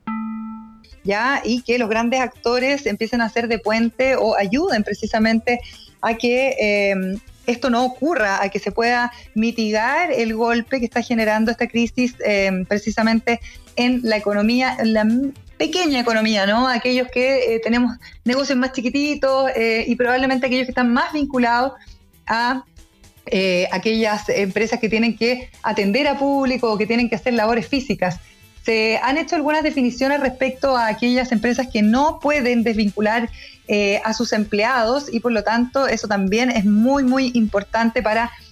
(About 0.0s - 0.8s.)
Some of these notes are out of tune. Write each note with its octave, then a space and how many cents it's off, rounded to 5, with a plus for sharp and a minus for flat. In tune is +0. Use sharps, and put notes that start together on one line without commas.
A3 +5